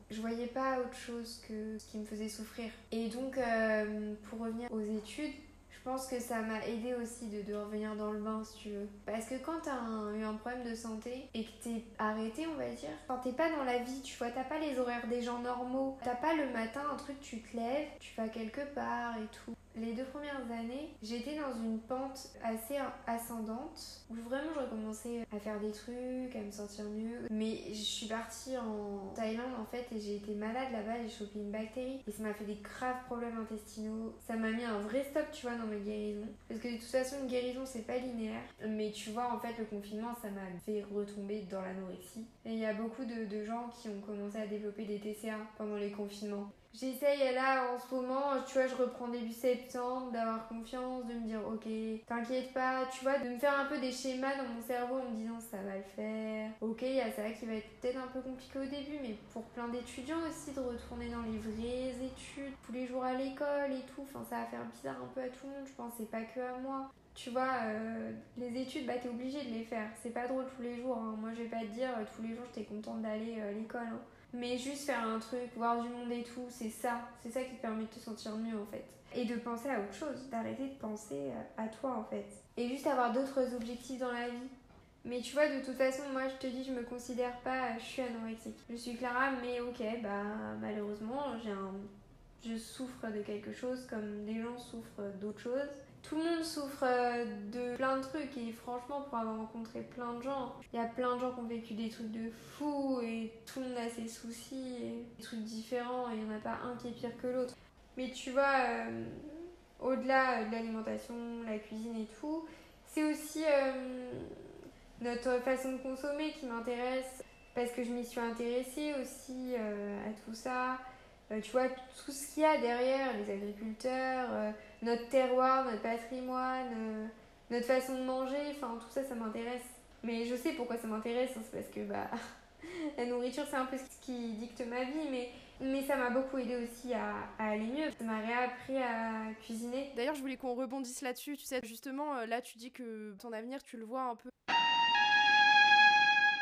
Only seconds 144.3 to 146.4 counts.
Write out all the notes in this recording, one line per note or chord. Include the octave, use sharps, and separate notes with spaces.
A#5
G#5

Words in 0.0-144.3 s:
Je voyais pas autre chose que ce qui me faisait souffrir. Et donc, euh, pour revenir aux études, pense que ça m'a aidé aussi de, de, revenir dans le bain si tu veux. Parce que quand t'as eu un problème de santé et que t'es arrêté, on va dire, quand t'es pas dans la vie, tu vois, t'as pas les horaires des gens normaux, t'as pas le matin un truc, tu te lèves, tu vas quelque part et tout. Les deux premières années, j'étais dans une pente assez ascendante où vraiment je recommençais à faire des trucs, à me sentir mieux. Mais je suis partie en Thaïlande en fait et j'ai été malade là-bas, j'ai chopé une bactérie et ça m'a fait des graves problèmes intestinaux. Ça m'a mis un vrai stop, tu vois, dans mes guérisons. Parce que de toute façon, une guérison c'est pas linéaire. Mais tu vois, en fait, le confinement ça m'a fait retomber dans l'anorexie. Et il y a beaucoup de, de gens qui ont commencé à développer des TCA pendant les confinements. J'essaye là en ce moment, tu vois, je reprends début septembre, d'avoir confiance, de me dire ok, t'inquiète pas, tu vois, de me faire un peu des schémas dans mon cerveau en me disant ça va le faire. Ok, il y a ça qui va être peut-être un peu compliqué au début, mais pour plein d'étudiants aussi, de retourner dans les vraies études, tous les jours à l'école et tout, enfin ça va faire bizarre un peu à tout le monde, je pense, c'est pas que à moi. Tu vois, euh, les études, bah t'es obligé de les faire. C'est pas drôle tous les jours. Hein. Moi, je vais pas te dire tous les jours j'étais contente d'aller euh, à l'école. Hein. Mais juste faire un truc, voir du monde et tout, c'est ça. C'est ça qui te permet de te sentir mieux en fait. Et de penser à autre chose, d'arrêter de penser à toi en fait. Et juste avoir d'autres objectifs dans la vie. Mais tu vois, de toute façon, moi je te dis, je me considère pas, je suis anorexique. Je suis Clara, mais ok, bah malheureusement, j'ai un. Je souffre de quelque chose comme des gens souffrent d'autres choses tout le monde souffre euh, de plein de trucs et franchement pour avoir rencontré plein de gens, il y a plein de gens qui ont vécu des trucs de fou et tout le monde a ses soucis et des trucs différents et il n'y en a pas un qui est pire que l'autre. Mais tu vois, euh, au-delà de l'alimentation, la cuisine et tout, c'est aussi euh, notre façon de consommer qui m'intéresse parce que je m'y suis intéressée aussi à tout ça. Euh, tu vois, tout ce qu'il y a derrière, les agriculteurs, euh, notre terroir, notre patrimoine, euh, notre façon de manger, enfin tout ça, ça m'intéresse. Mais je sais pourquoi ça m'intéresse, hein, c'est parce que bah, la nourriture, c'est un peu ce qui dicte ma vie, mais mais ça m'a beaucoup aidé aussi à, aller mieux. Ça m'a réappris à cuisiner. D'ailleurs, je voulais qu'on rebondisse là-dessus. Tu sais, justement, euh, là, tu dis que ton avenir, tu le vois un peu